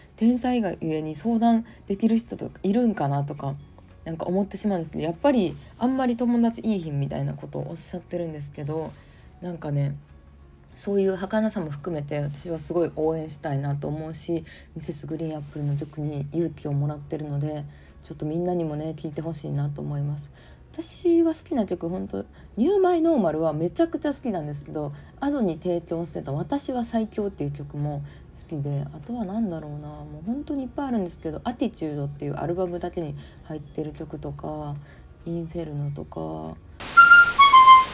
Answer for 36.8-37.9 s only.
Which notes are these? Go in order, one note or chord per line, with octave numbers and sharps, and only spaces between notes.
F6
F6
C#6
C6
C6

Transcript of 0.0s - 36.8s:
天才がゆえに相談できる人とかいるんかなとかなんか思ってしまうんですけどやっぱりあんまり友達いいひんみたいなことをおっしゃってるんですけどなんかねそういう儚さも含めて私はすごい応援したいなと思うしミセスグリーンアップルの曲に勇気をもらってるのでちょっとみんなにもね聴いてほしいなと思います。私は好きな曲本当ニューマイノーマルはめちゃくちゃ好きなんですけどアドに提供してた「私は最強」っていう曲も好きであとは何だろうなもう本当にいっぱいあるんですけど「アティチュード」っていうアルバムだけに入ってる曲とか「インフェルノ」とか